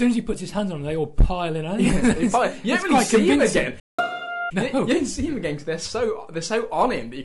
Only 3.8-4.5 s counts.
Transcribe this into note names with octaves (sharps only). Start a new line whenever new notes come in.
F5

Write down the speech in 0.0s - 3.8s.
soon as he puts his hands on them, they all pile in. you don't really see him again.